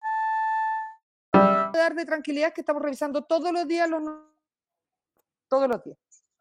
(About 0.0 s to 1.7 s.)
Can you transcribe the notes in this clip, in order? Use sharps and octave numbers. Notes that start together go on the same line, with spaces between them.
A5
G3 E5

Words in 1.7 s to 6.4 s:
dar de tranquilidad es que estamos revisando todos los días los todos los días.